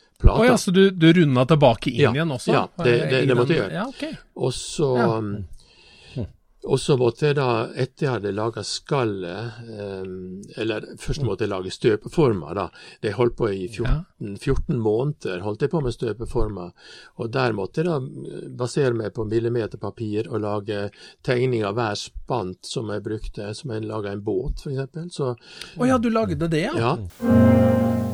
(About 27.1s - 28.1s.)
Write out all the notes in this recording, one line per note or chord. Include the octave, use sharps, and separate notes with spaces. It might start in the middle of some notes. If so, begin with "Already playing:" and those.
F#2 A#2 G#3 A#3 C4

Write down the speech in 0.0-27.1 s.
plata. Å ja, så du, du runda tilbake inn Ja, igjen også? ja, det- det- det måtte jeg gjøre. Ja, okay. Og så Ja. um, og så måtte jeg da, etter jeg hadde laga skallet um, Eller først måtte jeg lage støpeformer, da. Det holdt på i 14, 14 måneder holdt jeg på med støpeformer. Og der måtte jeg da uh, basere meg på millimeterpapir og lage tegning av hver spant som jeg brukte, som jeg laga en båt, f.eks. Å oh, ja, du lagde det, ja? ja,